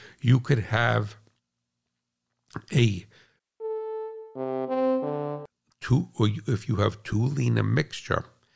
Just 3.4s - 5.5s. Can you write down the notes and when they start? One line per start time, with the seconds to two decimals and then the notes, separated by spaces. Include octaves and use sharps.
3.61 A4
4.36 C3
4.68 C4
5.02 D3